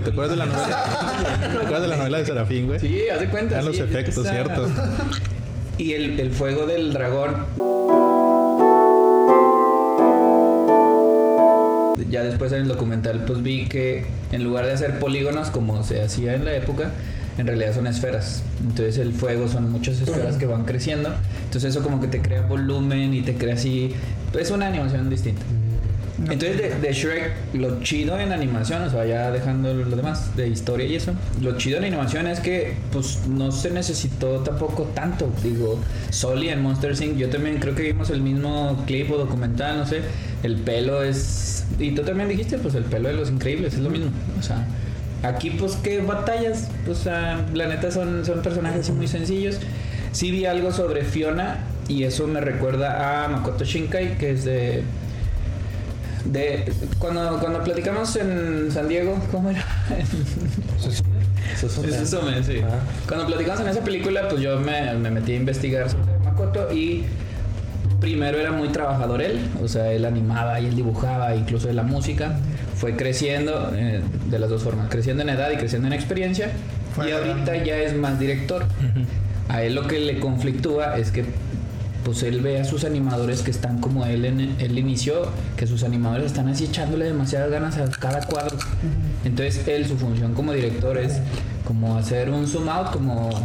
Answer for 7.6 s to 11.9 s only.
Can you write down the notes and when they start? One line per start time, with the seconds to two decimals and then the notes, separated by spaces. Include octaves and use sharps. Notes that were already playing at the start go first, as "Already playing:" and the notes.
Already playing: G3 B3 F#4
7.88 G3 B3 E4
8.58 B3 F#4 A4
9.27 C4 G4 C5
9.98 G3 B3 E4 A4
10.67 A3 D4 A4 D5
11.37 A3 E4 A4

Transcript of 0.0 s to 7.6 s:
¿Te acuerdas de la novela? ¿Te acuerdas de la novela de Serafín, güey? Sí, haz de cuenta. Eran los efectos, cierto. Y el, el fuego del dragón,